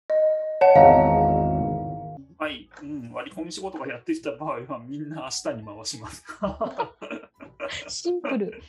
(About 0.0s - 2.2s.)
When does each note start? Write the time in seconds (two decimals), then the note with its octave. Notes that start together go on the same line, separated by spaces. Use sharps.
0.10 D#5
0.61 C#5 F#5 A5
0.76 G#1 E2 D#5 F5 A#5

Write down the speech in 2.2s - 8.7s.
はい、うん、割り込み仕事がやってきた場合はみんな明日に回します。シンプル。